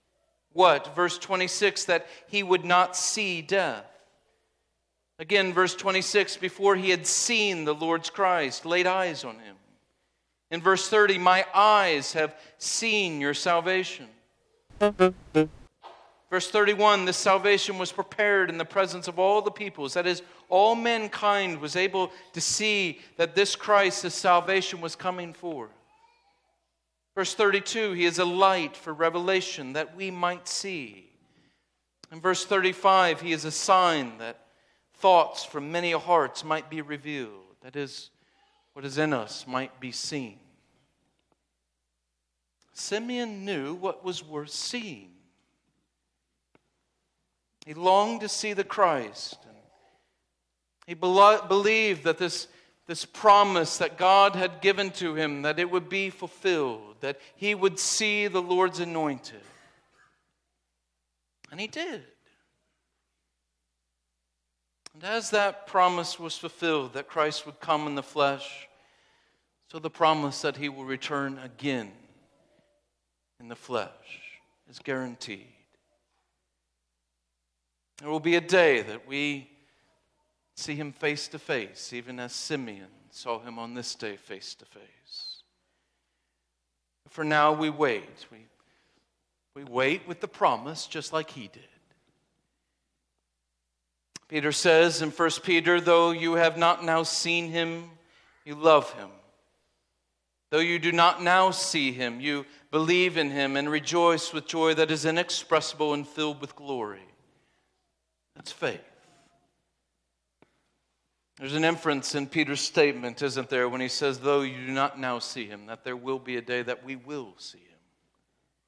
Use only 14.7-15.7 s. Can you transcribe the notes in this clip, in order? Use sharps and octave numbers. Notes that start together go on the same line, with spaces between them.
G#3
F#3
D#3